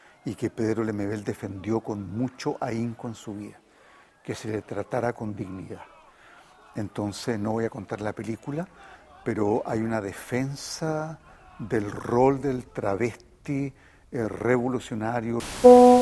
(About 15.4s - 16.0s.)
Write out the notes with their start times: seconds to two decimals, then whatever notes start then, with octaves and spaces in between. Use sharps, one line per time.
15.65 B3